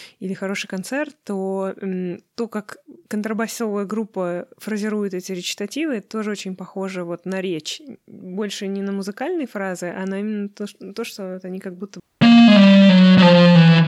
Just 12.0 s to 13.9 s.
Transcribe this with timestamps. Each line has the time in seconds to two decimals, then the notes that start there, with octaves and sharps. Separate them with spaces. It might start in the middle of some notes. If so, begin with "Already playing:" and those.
12.23 A#3
12.48 G#3
12.56 G3
12.89 F#3
13.18 F#3
13.22 F3
13.55 E3